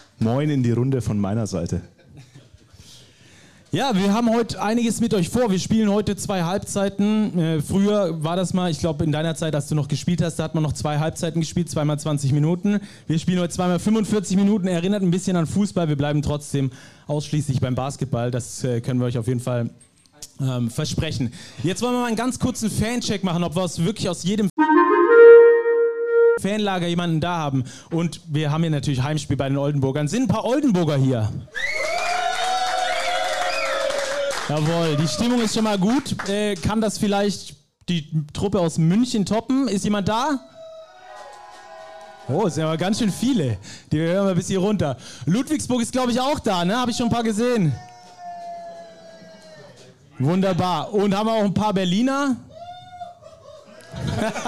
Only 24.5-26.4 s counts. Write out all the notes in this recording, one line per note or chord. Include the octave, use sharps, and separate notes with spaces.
D#4
F4
G#4
A#4
A#4